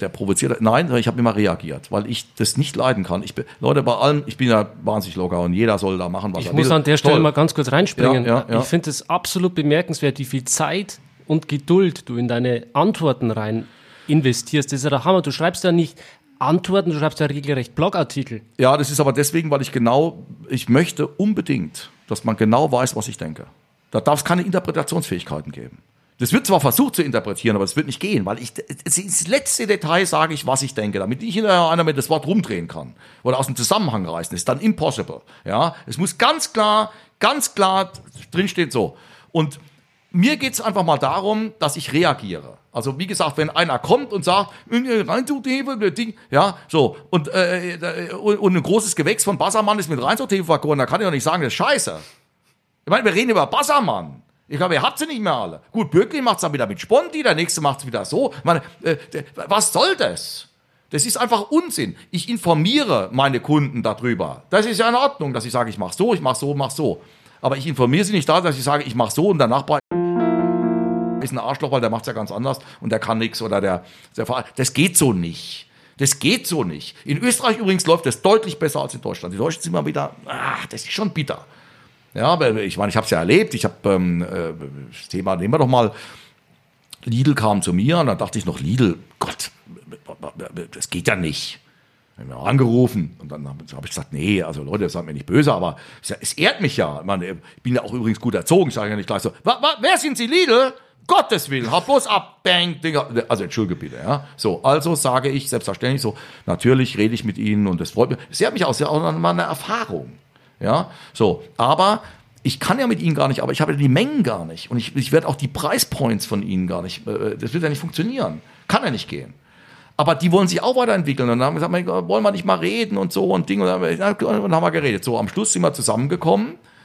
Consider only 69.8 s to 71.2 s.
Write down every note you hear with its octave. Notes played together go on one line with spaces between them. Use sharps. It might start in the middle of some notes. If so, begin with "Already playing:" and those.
F3
A#3 E4
F3
A#3 E4
F3